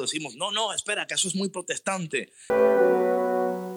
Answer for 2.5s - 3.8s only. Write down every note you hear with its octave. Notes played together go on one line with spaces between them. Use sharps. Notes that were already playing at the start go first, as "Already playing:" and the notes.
Already playing: A3 C#4 G4 B4
F#3 B3 F#4 B4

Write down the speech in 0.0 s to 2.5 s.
decimos, no, no, espera, que eso es muy protestante.